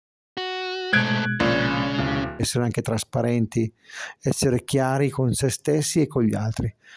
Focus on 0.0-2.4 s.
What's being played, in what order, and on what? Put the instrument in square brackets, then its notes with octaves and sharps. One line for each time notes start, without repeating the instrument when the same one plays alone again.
[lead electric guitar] F#4
[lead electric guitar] G#2 A3 [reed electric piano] B2 G#3 [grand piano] F#6 G#6 D7
[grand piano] A#1 [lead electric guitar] C#3
[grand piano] D1